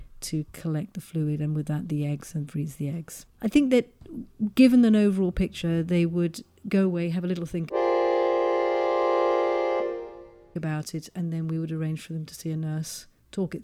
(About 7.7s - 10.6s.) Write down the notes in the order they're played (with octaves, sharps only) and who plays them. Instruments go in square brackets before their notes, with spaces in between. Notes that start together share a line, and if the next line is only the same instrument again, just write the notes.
[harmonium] F4 G4 G#4 A#4 C5 D5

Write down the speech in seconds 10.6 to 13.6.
about it, and then we would arrange for them to see a nurse, talk it